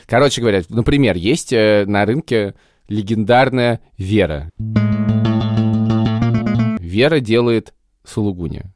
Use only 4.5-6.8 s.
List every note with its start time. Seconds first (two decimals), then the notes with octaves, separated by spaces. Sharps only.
4.59 A2
4.75 A2 G#3
4.92 A2
5.08 A2
5.24 A2
5.40 A2
5.57 A2
5.73 A2
5.89 A2
6.05 A2
6.22 A#2 A#3
6.34 A#2 A3
6.46 G#3
6.54 A#2 A3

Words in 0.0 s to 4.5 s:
Короче говоря, например, есть э, на рынке легендарная Вера.